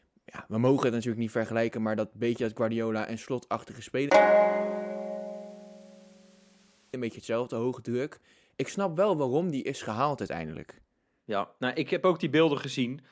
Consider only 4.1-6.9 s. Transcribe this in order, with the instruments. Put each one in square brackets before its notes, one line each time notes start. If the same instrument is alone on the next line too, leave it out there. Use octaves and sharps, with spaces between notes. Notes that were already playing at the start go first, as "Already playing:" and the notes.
[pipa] F#3 G#3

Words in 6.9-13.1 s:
een beetje hetzelfde, hoge druk. Ik snap wel waarom die is gehaald uiteindelijk. Ja, nou, ik heb ook die beelden gezien.